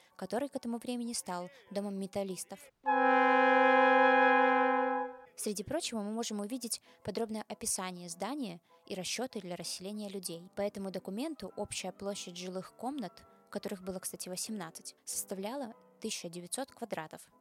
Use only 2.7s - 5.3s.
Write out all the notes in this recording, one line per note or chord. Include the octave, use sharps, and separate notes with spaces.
C4 B4 C5 G#5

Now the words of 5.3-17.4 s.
Среди прочего, мы можем увидеть подробное описание здания и расчеты для расселения людей. По этому документу общая площадь жилых комнат которых было, кстати, 18, составляла 1900 квадратов.